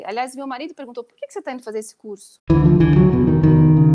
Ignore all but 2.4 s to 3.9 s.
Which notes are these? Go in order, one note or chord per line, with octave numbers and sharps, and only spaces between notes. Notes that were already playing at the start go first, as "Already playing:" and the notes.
D2 D3 E3
F3
D2 D3 E3
F#3
F1 E2 B2
D#3
F1 E2 B2 D#3
C#3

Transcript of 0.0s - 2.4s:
Aliás, meu marido perguntou: por que você está indo fazer esse curso?